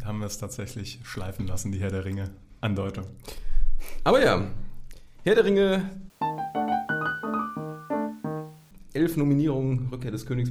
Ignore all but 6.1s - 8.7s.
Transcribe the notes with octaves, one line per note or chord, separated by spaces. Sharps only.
D#3 A5
G5
A3 D4 F#5
F#5
G5
D#3 F#6
D#6
F#6
A3 D4 D#6
D#6
D6
D#3
A3 D4
D#3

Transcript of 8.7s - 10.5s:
elf Nominierungen, Rückkehr des Königs